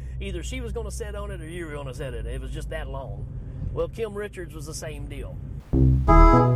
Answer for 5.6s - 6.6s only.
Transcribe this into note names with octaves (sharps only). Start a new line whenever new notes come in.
C2
D#1 E4 G#4
B2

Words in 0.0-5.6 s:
either she was going to set on it or you were going to set it. It was just that long. Well, Kim Richards was the same deal.